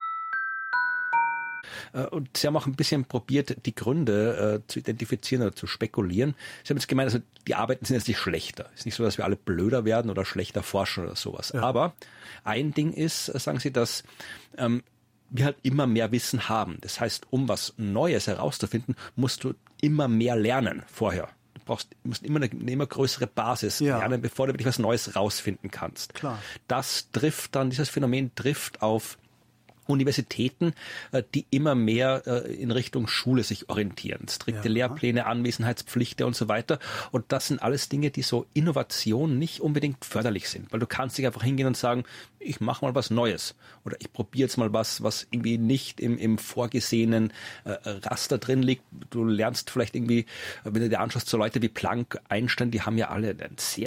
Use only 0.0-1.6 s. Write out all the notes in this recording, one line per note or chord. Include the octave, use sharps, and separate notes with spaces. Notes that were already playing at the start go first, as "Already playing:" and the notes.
Already playing: E6 B6
G6
B5 F#6
A#5 D7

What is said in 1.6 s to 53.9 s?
Äh, Und sie haben auch ein bisschen probiert, die Gründe äh, zu identifizieren oder zu spekulieren. Sie haben jetzt gemeint, also die Arbeiten sind jetzt nicht schlechter. Es ist nicht so, dass wir alle blöder werden oder schlechter forschen oder sowas. Aber ein Ding ist, äh, sagen sie, dass ähm, wir halt immer mehr Wissen haben. Das heißt, um was Neues herauszufinden, musst du immer mehr lernen vorher. Du brauchst, musst immer eine, eine immer größere Basis Ja. lernen, bevor du wirklich was Neues rausfinden kannst. Klar. Das trifft dann, dieses Phänomen trifft auf Universitäten, äh, die immer mehr äh, in Richtung Schule sich orientieren. Strikte ja. Lehrpläne, Anwesenheitspflichten und so weiter. Und das sind alles Dinge, die so Innovation nicht unbedingt förderlich sind, weil du kannst dich einfach hingehen und sagen, ich mache mal was Neues oder ich probiere jetzt mal was, was irgendwie nicht im, im vorgesehenen äh, Raster drin liegt. Du lernst vielleicht irgendwie, wenn du dir anschaust, so Leute wie Planck, Einstein, die haben ja alle ein sehr,